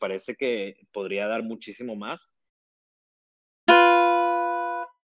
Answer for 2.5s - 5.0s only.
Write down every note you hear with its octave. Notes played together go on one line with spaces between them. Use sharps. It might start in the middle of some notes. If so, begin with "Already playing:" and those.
F4 B4